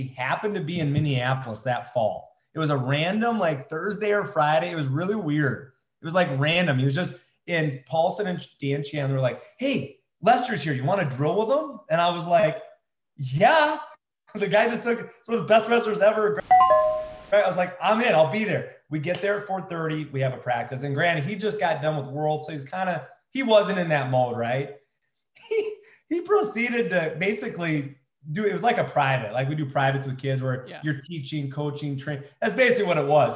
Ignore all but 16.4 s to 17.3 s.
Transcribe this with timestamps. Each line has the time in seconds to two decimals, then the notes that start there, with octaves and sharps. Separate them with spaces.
16.51 F#5
16.60 C6
16.70 D#5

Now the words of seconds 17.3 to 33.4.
I was like, I'm in. I'll be there. We get there at 4:30. We have a practice. And granted, he just got done with World, so he's kind of he wasn't in that mode, right? He he proceeded to basically do it was like a private, like we do privates with kids where Yeah. you're teaching, coaching, train. That's basically what it was.